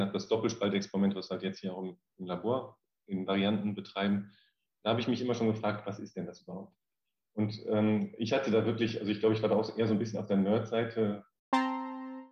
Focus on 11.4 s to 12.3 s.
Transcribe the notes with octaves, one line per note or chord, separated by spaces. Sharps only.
C4 A5 A#5 C6